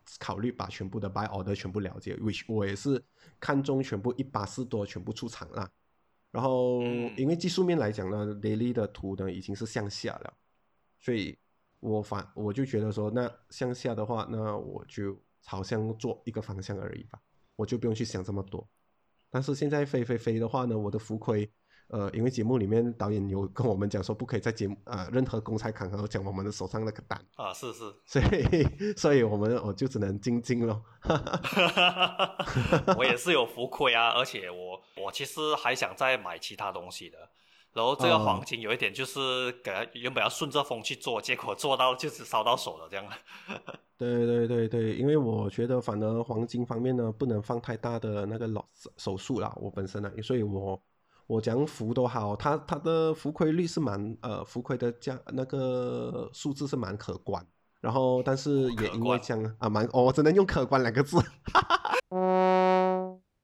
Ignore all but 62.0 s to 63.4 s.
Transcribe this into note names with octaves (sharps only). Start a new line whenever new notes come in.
F#3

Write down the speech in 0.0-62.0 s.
考虑把全部的 buy order 全部了解。which 我也是 看中全部一八四多全部出场了。然后 因为技术面来讲呢，daily 的图呢已经是向下了，所以我反我就觉得说，那向下的话，那我就朝向做一个方向而已吧，我就不用去想这么多。但是现在飞飞飞的话呢，我的浮亏。呃，因为节目里面导演有跟我们讲说，不可以在节目呃任何公开场合讲我们的手上那个单啊，是是， 所以所以我们我就只能静静咯。我也是有浮亏啊，而且我我其实还想再买其他东西的。然后这个黄金有一点就是给原本要顺着风去做，结果做到就是烧到手了这样。对对对对，因为我觉得反而黄金方面呢，不能放太大的那个老手术啦，我本身呢，所以我。我讲浮都好，它它的浮亏率是蛮呃浮亏的价那个数字是蛮可观，然后但是也因为这样啊蛮哦只能用可观两个字，